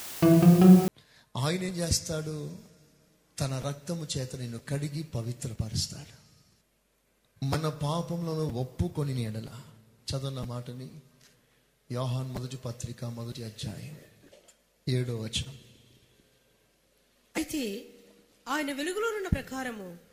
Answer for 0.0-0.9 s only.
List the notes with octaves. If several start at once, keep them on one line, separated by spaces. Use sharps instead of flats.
E3
F3
F#3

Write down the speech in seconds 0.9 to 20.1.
ఆయన ఏం చేస్తాడు? తన రక్తము చేత నిన్ను కడిగి పవిత్రపరుస్తాడు. మన పాపములను ఒప్పుకొని ఎడల చదవన్న మాటని యోహాన్ మొదటి పత్రిక మొదటి అధ్యాయం ఏడో వచనం. అయితే ఆయన వెలుగులో ఉన్న ప్రకారము